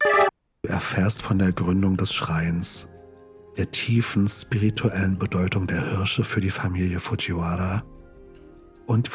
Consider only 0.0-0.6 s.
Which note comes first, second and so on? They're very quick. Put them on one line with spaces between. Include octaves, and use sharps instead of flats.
D5 G#4 E5 G4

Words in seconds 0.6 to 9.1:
erfährst von der Gründung des Schreins, der tiefen spirituellen Bedeutung der Hirsche für die Familie Fujiwara und